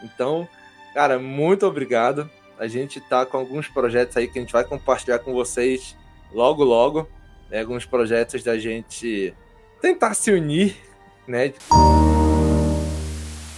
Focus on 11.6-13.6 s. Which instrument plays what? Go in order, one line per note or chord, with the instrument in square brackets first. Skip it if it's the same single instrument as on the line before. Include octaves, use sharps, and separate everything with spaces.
[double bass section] D#2 [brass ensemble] G3 D4 D#4 [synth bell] A#5